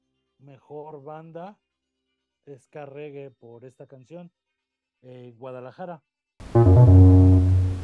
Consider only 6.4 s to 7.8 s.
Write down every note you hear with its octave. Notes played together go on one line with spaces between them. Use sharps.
A#2
F#2
B2
F#2